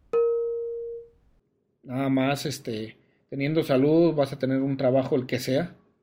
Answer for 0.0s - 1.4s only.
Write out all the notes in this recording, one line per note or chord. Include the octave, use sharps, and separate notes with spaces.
A#4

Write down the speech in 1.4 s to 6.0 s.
Nada más, este, teniendo salud vas a tener un trabajo el que sea.